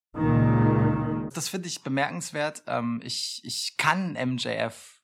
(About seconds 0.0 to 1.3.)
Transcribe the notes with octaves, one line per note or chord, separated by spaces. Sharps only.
C#2 A#2 D#3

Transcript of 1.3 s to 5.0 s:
das finde ich bemerkenswert. Ähm, ich, ich kann MJF